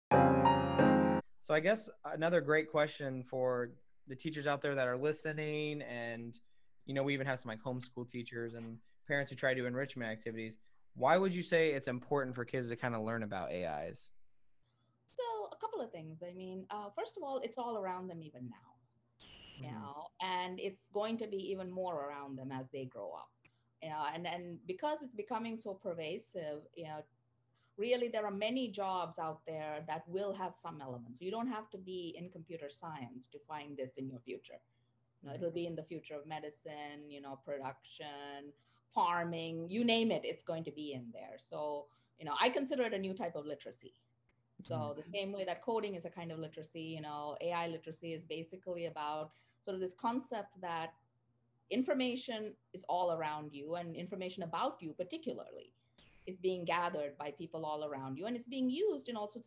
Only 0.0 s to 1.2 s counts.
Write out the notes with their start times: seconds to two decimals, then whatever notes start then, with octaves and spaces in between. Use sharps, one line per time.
0.11 F2 C#3 G3 C4 F4 G#5
0.45 A#5
0.79 F2 D#3 G#3 C4 D#4